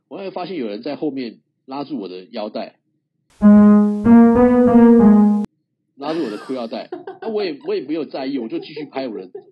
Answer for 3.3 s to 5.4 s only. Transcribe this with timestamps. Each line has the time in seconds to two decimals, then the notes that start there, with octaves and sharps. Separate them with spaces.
3.43 G#3
4.05 A#3
4.36 B3
4.68 A#3
4.99 G#3